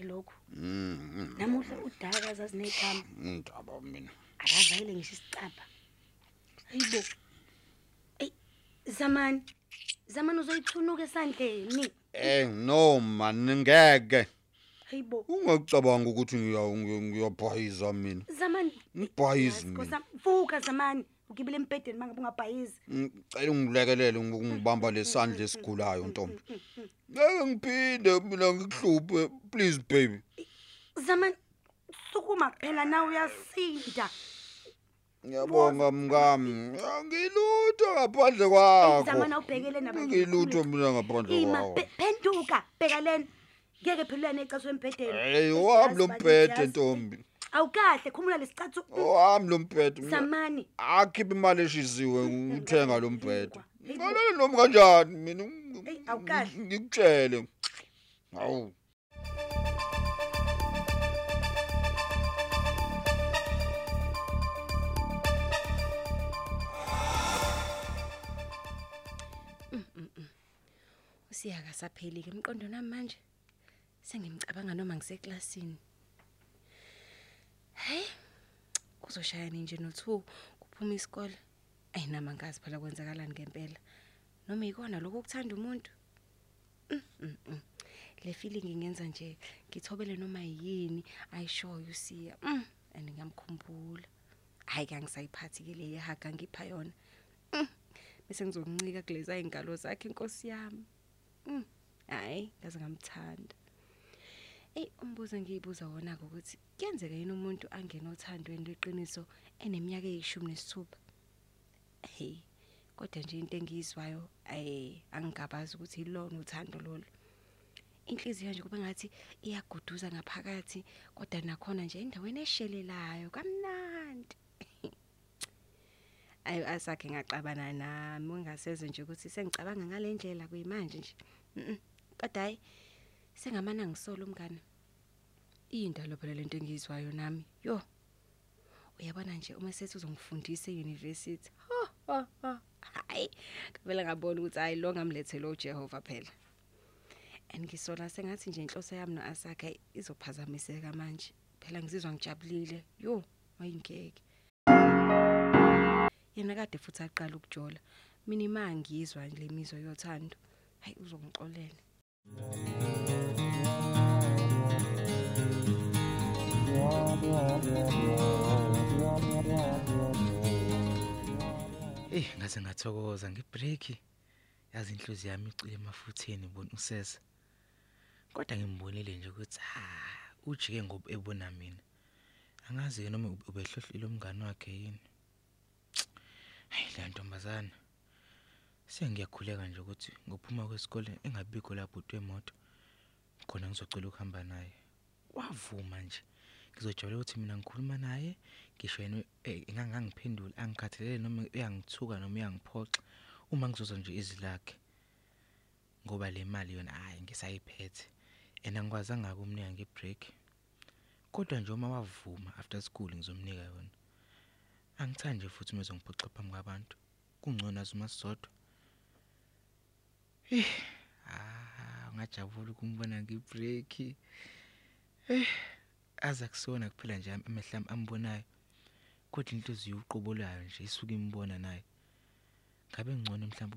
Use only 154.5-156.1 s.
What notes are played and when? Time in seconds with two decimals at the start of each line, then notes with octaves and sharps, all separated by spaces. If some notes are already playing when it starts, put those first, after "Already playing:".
154.67 C#2 C#3 F#3 A#3 F5
155.10 D#5
155.53 C#2 C#3 F#3 A#3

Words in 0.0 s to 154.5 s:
lokhu. Namuhla udaka zazinegama. Indaba mina. Akavayele ngisho isicapha hayibo ey zamani zamani uzoyithunuka esandleni? Eh no man ngeke. Hayibo. Ungacabanga ukuthi ngiya- ngiya- ngiyabhayiza mina? Zamani. Ngibhayizi Yazi, mina. Nkosi, vuka zamani. Ugibele embhedeni mangabe ungabhayizi ngicela ungilekelele ngibamba lesandla esigulayo ntombi. Ngeke ngiphinde mina ngikuhluphe please baby. Zamani sukuma phela nawe uyasinda. Ngiyabonga mngami. Ngilutho ngaphandle kwakho. Zamani awubhekele nabanye ngilutho mina ngaphandle ima kwakho. pe- phenduka bheka lena. Ngeke phela necathu embhedeni. Hey wami lo mbhede ntombi. Awukahle khumula lesicathu wami lo mbhede mina- zamani akhipha imali eshisiwe uthenga lo mbhede Hey, ngalelo noma kanjani mina Hey, awukahle. ngikutshele. Hawu. Usiyaka sapheli ke emqondo nami manje. Sengimcabanga noma ngiseklasini. Hey kuzoshaya nje no2 kuphuma isikole? Ayinama ngazi phela kwenzakalani ngempela. Noma ikona lokho ukuthanda umuntu? Le feeling ingenza nje ngithobele noma yini? Ayishoyo usiya mm and ngiyamkhumbula. Hayi kangisayiphathi ke le haga ngipha yona. Mm, bese ngizokuncika kulezi ayingalo zakhe inkosi yami. Mm, hayi ngaze ngamthanda. Ey umbuzo ngiyibuza wona ukuthi kuyenzeka yini umuntu angena othandweni leqiniso eneminyaka eyishumi nesithupha? Hey kodwa nje into engiyizwayo eh angigabazi ukuthi ilona uthando lolo inhliziyo nje kuba ngathi iyaguduza ngaphakathi kodwa nakhona nje endaweni eshelelayo kamnandi. Ayi asakhe ngaxabana nami ungaseze nje ukuthi sengicabanga ngale ndlela kuyimanje nje. Mhm. kodwa hayi sengamana ngisola umngane indalo phela lento engiyizwayo nami. Yo uyabona nje uma sethi uzongifundisa euniversity ho ho ho hayi ngavela ngabona ukuthi hayi lo ngamlethela uJehova phela. Angisola sengathi nje inhloso yami noAsakha izophazamiseka manje. Phela ngizizwa ngijabulile. Yo mayingeke.